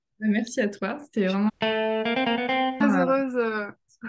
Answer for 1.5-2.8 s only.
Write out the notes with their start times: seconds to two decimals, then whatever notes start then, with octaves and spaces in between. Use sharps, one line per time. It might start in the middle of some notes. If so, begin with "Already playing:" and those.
1.62 A3
2.05 A#3
2.16 C4
2.27 A#3
2.38 B3
2.49 C4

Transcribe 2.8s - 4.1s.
Très heureuse